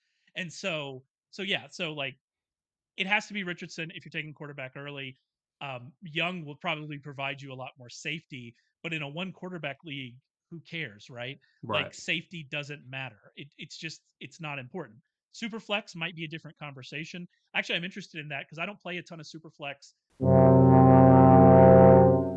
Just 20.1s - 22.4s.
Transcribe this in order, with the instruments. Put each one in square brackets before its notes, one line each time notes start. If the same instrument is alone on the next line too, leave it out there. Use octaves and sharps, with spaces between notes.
[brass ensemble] F#2 C3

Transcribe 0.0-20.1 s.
And so so yeah, so like it has to be Richardson if you're taking quarterback early. Um, Young will probably provide you a lot more safety, but in a one quarterback league, who cares, right? right. Like safety doesn't matter. It, it's just it's not important. Superflex might be a different conversation. Actually, I'm interested in that because I don't play a ton of Superflex.